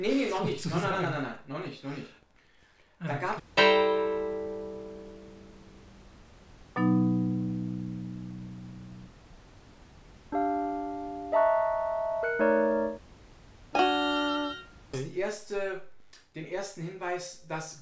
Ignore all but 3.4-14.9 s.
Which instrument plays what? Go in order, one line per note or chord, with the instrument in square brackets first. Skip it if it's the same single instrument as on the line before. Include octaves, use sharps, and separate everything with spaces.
[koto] G3 E4 A4 C5 G5 A#5
[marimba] B2 F#3 B3 D#4
[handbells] D4 G4 F5
D#5 E5 A5 A#5 C#6 F#6
A#4 F#6 C#7
A3 D#4 A#4 C#5 D5 A#5
[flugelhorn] D4 [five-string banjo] F#4 G#5 [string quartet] F6 G6 A#6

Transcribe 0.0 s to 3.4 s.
Nee, nee, noch nicht. Nein, nein, nein, nein, nein, noch nicht, noch nicht. Da ah, gab